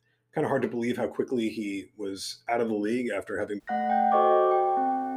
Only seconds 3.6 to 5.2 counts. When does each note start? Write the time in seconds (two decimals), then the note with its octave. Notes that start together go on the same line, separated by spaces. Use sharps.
3.67 A3 F#5 F#6 A#6
3.90 G5 G6
4.12 F#4 A4 C5 D#5 C#6 D6
4.51 G5
4.77 C4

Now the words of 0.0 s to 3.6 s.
kind of hard to believe how quickly he was out of the league after having